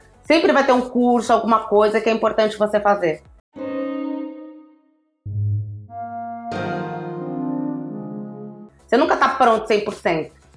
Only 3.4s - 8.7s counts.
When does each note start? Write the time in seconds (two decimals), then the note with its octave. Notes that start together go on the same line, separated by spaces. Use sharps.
3.56 C#4 D#4 B4 C5
5.26 G#2
5.88 A#3 F5
6.52 D#3 F3 F#3 F4 C5 F#5
7.18 C4 D4
7.88 C#3 G#3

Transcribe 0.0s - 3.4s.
sempre vai ter um curso, alguma coisa que é importante você fazer.